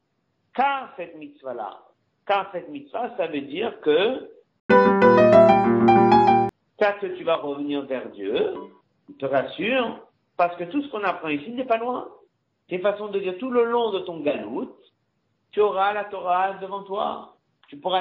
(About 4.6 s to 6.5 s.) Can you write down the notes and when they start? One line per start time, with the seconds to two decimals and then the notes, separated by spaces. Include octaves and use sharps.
4.69 G3 B4
4.85 G3
5.01 A#2 B4
5.17 A#2 D#5
5.32 G3 E5
5.49 G3 G5
5.64 A#2
5.80 A#2
5.88 G5
5.96 G3
6.11 G3 G#5
6.27 A#2 G5